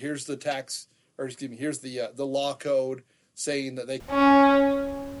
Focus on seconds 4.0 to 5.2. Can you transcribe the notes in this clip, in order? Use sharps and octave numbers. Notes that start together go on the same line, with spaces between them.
C#4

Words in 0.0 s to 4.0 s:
Here's the tax, or excuse me, here's the uh, the law code saying that they